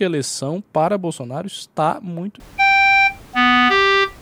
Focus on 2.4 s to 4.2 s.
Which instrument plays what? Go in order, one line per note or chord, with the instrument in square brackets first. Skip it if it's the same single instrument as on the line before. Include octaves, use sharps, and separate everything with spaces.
[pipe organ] G5
B3
G4